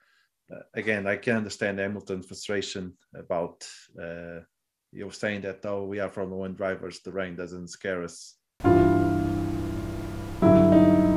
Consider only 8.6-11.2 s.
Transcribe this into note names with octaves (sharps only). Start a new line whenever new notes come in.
G2 E3 F4
G2 D3 F#3 E4
D#4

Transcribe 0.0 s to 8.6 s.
uh, again, I can understand Hamilton's frustration about uh, you know saying that though we are Formula One drivers, the rain doesn't scare us.